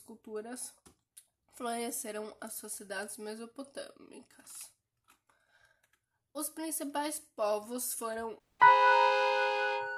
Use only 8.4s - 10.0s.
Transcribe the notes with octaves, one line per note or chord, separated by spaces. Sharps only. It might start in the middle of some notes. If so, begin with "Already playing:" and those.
G#4 C5 A#5 B5 F#6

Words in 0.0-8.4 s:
culturas, floresceram as sociedades mesopotâmicas. Os principais povos foram